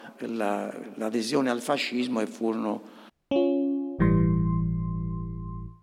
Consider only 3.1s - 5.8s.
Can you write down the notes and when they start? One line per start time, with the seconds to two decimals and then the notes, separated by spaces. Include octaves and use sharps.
3.31 C#4 F4
3.99 G1 A2 E3 G3 C6